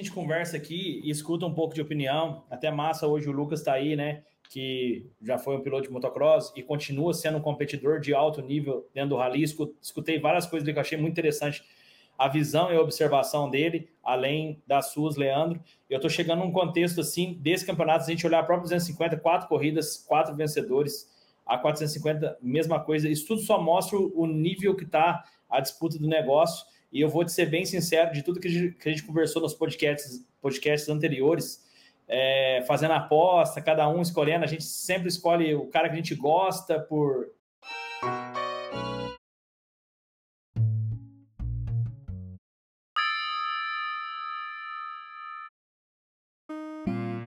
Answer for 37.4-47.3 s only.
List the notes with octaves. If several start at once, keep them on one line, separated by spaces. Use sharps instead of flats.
A#4 G5 E6
B2 F#4 C#6
C5 D5 D#5 C#6 D6
B1 A3 C#4 B4 F6
A2
C#4
A#1
A#2
C#3
F#2
D#6 E6 G#6 A6 D7
D#4
A#2 G3 C4 F4